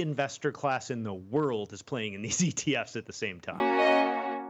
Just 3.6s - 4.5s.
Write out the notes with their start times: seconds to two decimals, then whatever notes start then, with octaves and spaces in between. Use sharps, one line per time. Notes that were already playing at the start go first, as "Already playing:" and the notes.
Already playing: A#3 C#4 F#4
3.79 D#5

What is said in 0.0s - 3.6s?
investor class in the world is playing in these ETFs at the same time.